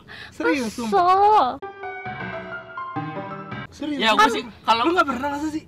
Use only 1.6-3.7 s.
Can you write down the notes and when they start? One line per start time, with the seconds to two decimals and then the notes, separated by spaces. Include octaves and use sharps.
1.62 G4
1.83 F#5
2.06 C#2
2.20 B1
2.33 E5
2.52 F6
2.77 C6
2.96 D#3
3.16 G3
3.31 E6
3.52 C#2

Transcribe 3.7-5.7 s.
so Serius. Ya gue sih kalau Lo nggak pernah masa sih?